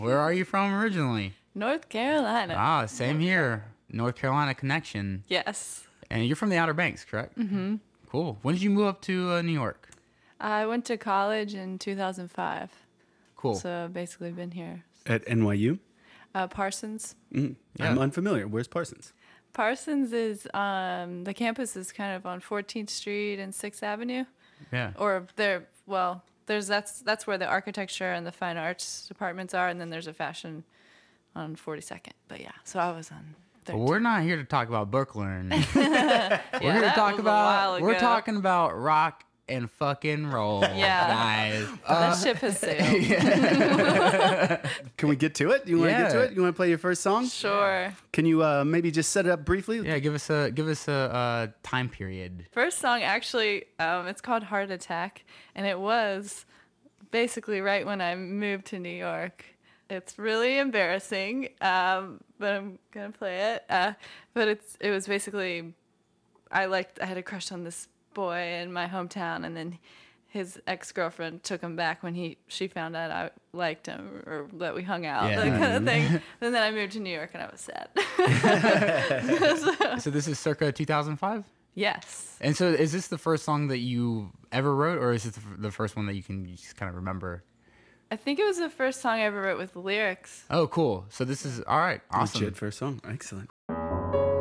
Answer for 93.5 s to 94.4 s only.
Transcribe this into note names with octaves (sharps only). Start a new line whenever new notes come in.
E2
F#1
C#3 C#5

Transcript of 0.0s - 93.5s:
No. Where are you from originally? North Carolina. Ah, same here. North Carolina connection. Yes. And you're from the Outer Banks, correct? Mm-hmm. Cool. When did you move up to uh, New York? I went to college in 2005. Cool. So basically been here. At NYU. Uh, Parsons. Mm, Yeah. I'm unfamiliar. Where's Parsons? Parsons is um, the campus is kind of on 14th Street and 6th Avenue, yeah. or there. Well, there's that's that's where the architecture and the fine arts departments are, and then there's a fashion on 42nd. But yeah, so I was on. But we're not here to talk about Brooklyn. we're here to talk about we're talking about rock and fucking roll, Yeah. guys. that ship has sailed. Can we get to it? You want to get to Yeah. it? You want to play your first song? Sure. Can you uh, maybe just set it up briefly? Yeah, give us a give us a, uh time period. First song, actually, um, it's called Heart Attack, and it was basically right when I moved to New York. It's really embarrassing, um, but I'm gonna play it. Uh, but it's it was basically I liked I had a crush on this boy in my hometown, and then his ex girlfriend took him back when he she found out I liked him or that we hung out, Yeah. that kind of mm-hmm. thing. and then I moved to New York, and I was sad. So this is circa 2005. yes. And so is this the first song that you ever wrote, or is this the first one that you can just kind of remember? I think it was the first song I ever wrote with lyrics. Oh, cool. So this is all right. Awesome. Legit first song. Excellent.